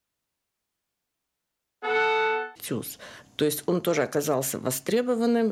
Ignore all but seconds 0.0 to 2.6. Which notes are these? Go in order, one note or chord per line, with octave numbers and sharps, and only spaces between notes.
B3 A4 F#5 A5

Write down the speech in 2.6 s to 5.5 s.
ТЮЗ. То есть он тоже оказался востребованным